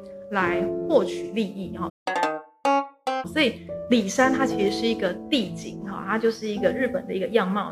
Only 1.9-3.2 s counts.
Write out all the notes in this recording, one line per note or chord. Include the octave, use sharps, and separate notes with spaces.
F#3
F3
D#3
C#4
C4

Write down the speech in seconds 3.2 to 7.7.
所以里山它其实是一个地景，哈，它就是一个日本的一个样貌。